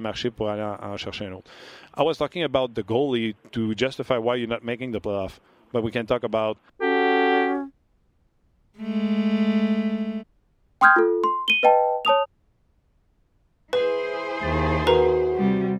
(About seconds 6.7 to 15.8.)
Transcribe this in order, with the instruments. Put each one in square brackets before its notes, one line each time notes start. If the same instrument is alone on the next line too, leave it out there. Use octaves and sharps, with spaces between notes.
[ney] C#4 [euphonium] F#4 [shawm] G4 [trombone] A4
[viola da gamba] G#3 A3
[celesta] G5 C6 D#6 F6 G6 G#6
F4 A4
C6
D#7 G7
B4 D#5 G5 A5
C#5 A5 D#6 F7
[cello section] E4 G#4 C5 [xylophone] B4
[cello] D#2 [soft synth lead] A6
[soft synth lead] F#4 [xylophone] A#4 B4 A#5
[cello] C3 G3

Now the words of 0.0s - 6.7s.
marché pour aller en, en, chercher un autre. I was talking about the goalie to justify why you're not making the playoff. But we can talk about